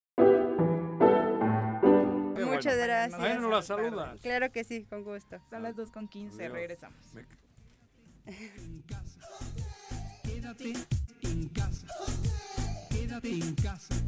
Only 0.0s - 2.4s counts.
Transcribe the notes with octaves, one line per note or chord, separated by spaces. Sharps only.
B3 E4 G4
E3
G3 B3 E4 A4
A2
G3 B3 D4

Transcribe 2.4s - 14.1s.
Qué Muchas bueno. gracias. A no la saludas. Claro que sí, con gusto. Son las 2 con 15, Adiós. regresamos. Quédate en casa. Quédate en casa.